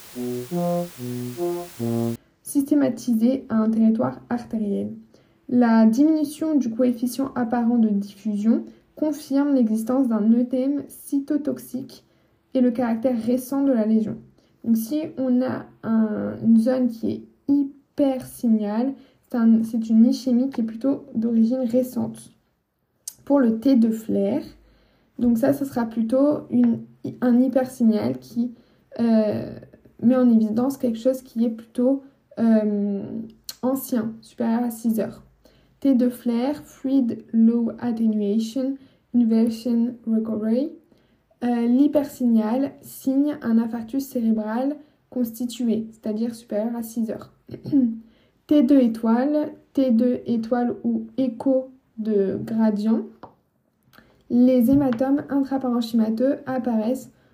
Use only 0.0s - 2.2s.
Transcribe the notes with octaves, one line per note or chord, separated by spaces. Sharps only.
B2
F3
B2
F3
A#2